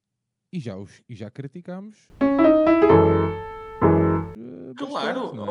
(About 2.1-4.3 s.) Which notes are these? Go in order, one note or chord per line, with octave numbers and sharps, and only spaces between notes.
C#4
E4
D#4
E4
G#4
F#2 E3 G#3 A4
F#2 E3 G#3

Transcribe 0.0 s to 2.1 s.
e já, os, e já criticámos.